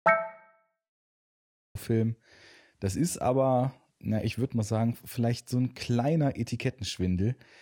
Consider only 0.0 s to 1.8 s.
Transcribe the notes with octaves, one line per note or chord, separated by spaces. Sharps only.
E5 A5 E6 G6 A#6 C#7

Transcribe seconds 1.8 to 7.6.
Film. Das ist aber, na, ich würde mal sagen, vielleicht so ein kleiner Etikettenschwindel,